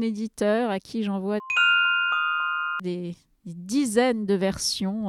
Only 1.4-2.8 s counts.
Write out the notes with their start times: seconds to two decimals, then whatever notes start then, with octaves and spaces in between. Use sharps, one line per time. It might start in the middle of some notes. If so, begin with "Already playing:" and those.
Already playing: C6
1.50 D#7
1.56 F6 F#6 F7
1.85 C6
2.12 D#6
2.40 C6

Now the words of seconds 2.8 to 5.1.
des, des dizaines de versions